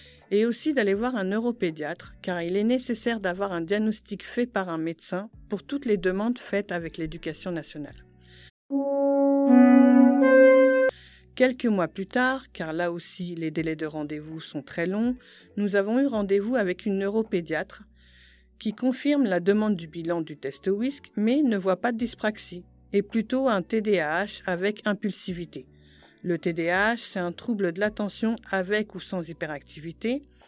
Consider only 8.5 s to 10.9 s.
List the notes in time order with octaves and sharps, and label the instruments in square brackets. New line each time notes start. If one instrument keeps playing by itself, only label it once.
[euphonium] C#4
[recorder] B3
C5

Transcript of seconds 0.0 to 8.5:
et aussi d'aller voir un neuropédiatre, car il est nécessaire d'avoir un diagnostic fait par un médecin pour toutes les demandes faites avec l'éducation nationale.